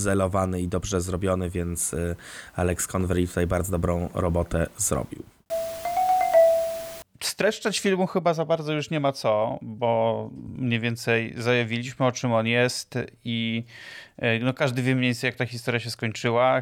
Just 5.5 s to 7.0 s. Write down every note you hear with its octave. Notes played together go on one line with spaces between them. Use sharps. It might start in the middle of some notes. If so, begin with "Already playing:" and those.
Already playing: E5
F5
F#5
F#5
F5
E5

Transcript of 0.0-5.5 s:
i dobrze zrobiony, więc e, Alex Convery tutaj bardzo dobrą robotę zrobił.